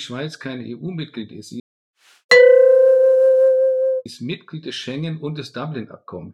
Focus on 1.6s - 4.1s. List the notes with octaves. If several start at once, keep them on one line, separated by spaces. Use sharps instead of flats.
B4 C5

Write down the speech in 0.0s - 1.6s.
Schweiz kein EU-Mitglied ist. Sie